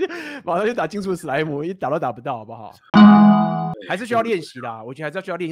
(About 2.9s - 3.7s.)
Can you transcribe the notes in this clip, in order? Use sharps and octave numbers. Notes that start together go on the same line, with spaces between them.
E3 G#3 F#5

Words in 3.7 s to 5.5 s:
还是需要练习啦，我觉得还是要需要练习。